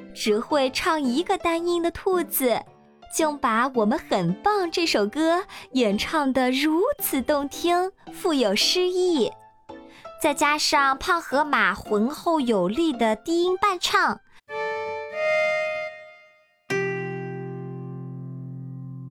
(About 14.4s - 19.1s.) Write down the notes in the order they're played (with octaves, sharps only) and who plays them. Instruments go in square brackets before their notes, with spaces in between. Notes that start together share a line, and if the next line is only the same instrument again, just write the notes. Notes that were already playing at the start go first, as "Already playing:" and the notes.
[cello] A4 D5
D#5 F5
[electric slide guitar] C3 F3 [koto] G4